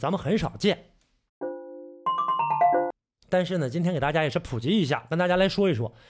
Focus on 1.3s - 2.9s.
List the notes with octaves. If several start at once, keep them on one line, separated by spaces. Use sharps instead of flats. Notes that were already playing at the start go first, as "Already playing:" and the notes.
D4 F4 C5
C6
D6
C6
A#5
A5
F5
D4 F4 C5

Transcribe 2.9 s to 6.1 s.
但是呢，今天给大家也是普及一下，跟大家来说一说。